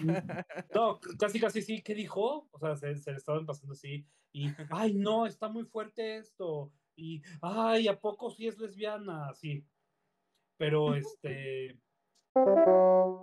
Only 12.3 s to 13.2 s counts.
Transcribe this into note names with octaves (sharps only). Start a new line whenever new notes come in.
C4
G3
E4
F#3